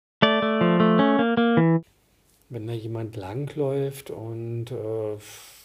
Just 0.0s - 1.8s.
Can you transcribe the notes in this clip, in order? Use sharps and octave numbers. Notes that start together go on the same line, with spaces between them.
A3 D5
A3
F3
A3
C#4
A#3
A#3
E3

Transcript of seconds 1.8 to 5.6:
wenn da jemand langläuft und äh,